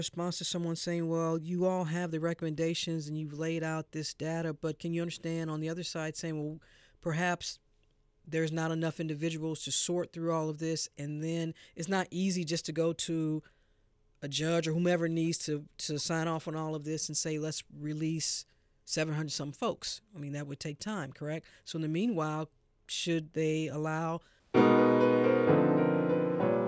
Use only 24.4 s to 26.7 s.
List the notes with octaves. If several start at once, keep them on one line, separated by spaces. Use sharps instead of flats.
B2 G#3 B3 D#4 A#4
B4
B4
A#4 C5
D3 F3 A3 C4 D#4 B4
A#4
B4
A#2 G3 B4 C#5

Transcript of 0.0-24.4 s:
response to someone saying, "Well, you all have the recommendations and you've laid out this data, but can you understand on the other side saying, well, perhaps there's not enough individuals to sort through all of this, and then it's not easy just to go to a judge or whomever needs to to sign off on all of this and say, let's release 700 some folks. I mean, that would take time, correct? So in the meanwhile, should they allow